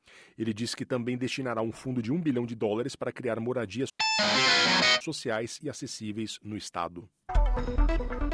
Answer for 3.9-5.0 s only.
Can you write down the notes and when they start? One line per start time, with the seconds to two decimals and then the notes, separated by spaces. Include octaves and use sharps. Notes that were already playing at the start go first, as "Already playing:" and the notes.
4.01 A5
4.19 A2 G#3
4.35 C4 G4
4.47 F4 B4
4.66 E2 F#3
4.82 D#5 F#5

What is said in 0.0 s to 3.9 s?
Ele diz que também destinará um fundo de 1 bilhão de dólares para criar moradias